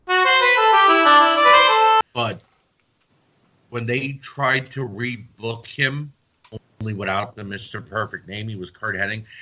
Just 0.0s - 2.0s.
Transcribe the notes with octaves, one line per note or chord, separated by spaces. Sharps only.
F#4
C5
B4
A4
G4
E4
D4
E4
D5
B4
C5
A4